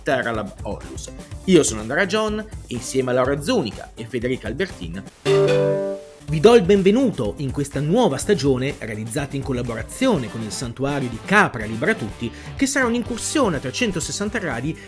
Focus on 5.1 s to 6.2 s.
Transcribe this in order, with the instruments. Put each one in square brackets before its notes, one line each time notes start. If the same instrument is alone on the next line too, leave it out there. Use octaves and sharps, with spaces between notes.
[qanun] D3 [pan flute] G4
[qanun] G3 D4 [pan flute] B4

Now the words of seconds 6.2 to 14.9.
vi do il benvenuto in questa nuova stagione realizzata in collaborazione con il santuario di Capra Libera Tutti che sarà un'incursione a 360 gradi